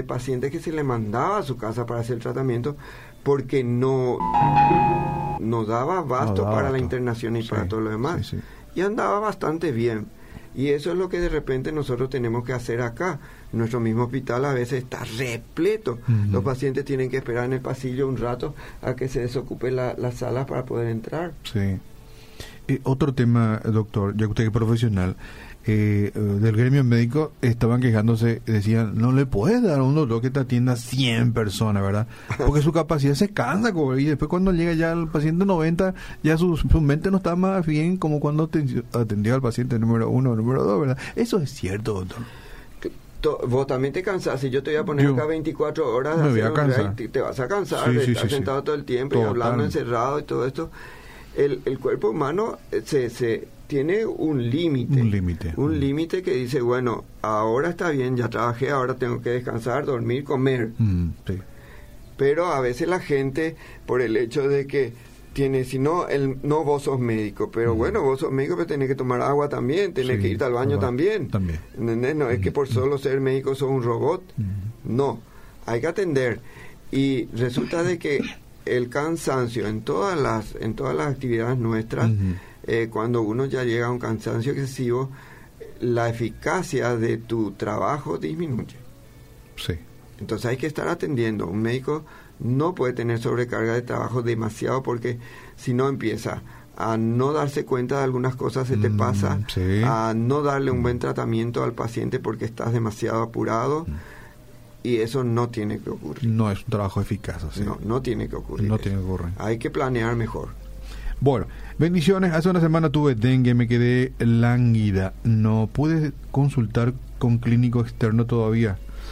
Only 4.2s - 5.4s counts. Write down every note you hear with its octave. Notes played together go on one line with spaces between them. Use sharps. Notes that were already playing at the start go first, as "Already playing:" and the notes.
Already playing: F3 A5 B5
G#5 A#5
D2
G#5 A#5
F3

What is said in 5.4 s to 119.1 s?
no daba basto para la internación y para todo lo demás. Y andaba bastante bien. Y eso es lo que de repente nosotros tenemos que hacer acá. Nuestro mismo hospital a veces está repleto. Los pacientes tienen que esperar en el pasillo un rato a que se desocupe la, la sala para poder entrar. Sí. Y otro tema, doctor, ya que usted es profesional, eh, del gremio médico estaban quejándose, decían, no le puedes dar a un doctor que te atienda 100 personas, ¿verdad? Porque su capacidad se cansa, y después cuando llega ya el paciente 90, ya su, mente no está más bien como cuando atendió al paciente número uno o número dos, ¿verdad? Eso es cierto, doctor vos también te cansás. Si yo te voy a poner acá 24 horas, te, vas a cansar de estar sentado todo el tiempo y hablando encerrado y todo esto. El, el cuerpo humano eh, se, se tiene un límite. Un límite. Un límite que dice, bueno, ahora está bien, ya trabajé, ahora tengo que descansar, dormir, comer. Mm, Pero a veces la gente, por el hecho de que tiene, si no, el, no vos sos médico, pero mm. bueno, vos sos médico, pero tenés que tomar agua también, tenés que irte al baño también. También. ¿Entendés? No es que por mm. solo ser médico sos un robot. No, hay que atender. Y resulta de que el cansancio en todas las, en todas las actividades nuestras, eh, cuando uno ya llega a un cansancio excesivo, la eficacia de tu trabajo disminuye. Sí. Entonces hay que estar atendiendo. Un médico no puede tener sobrecarga de trabajo demasiado porque si no empieza a no darse cuenta de algunas cosas se te Mm, pasa, sí. a no darle un buen tratamiento al paciente porque estás demasiado apurado y eso no tiene que ocurrir. No es un trabajo eficaz, así. No, no tiene que ocurrir. No eso. tiene que ocurrir. Hay que planear mejor. Bueno, bendiciones. Hace una semana tuve dengue, me quedé lánguida. No pude consultar con clínico externo todavía.